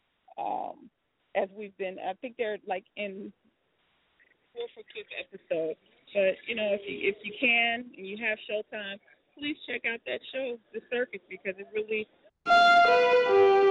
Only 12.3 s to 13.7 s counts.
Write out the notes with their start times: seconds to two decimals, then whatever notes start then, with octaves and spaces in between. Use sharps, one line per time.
12.48 F5
12.88 B4
13.28 G4